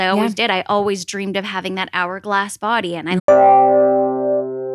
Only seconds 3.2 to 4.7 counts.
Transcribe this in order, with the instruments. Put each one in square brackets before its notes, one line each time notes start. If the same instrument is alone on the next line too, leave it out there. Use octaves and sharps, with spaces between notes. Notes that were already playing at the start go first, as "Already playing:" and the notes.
[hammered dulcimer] C3 [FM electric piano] D5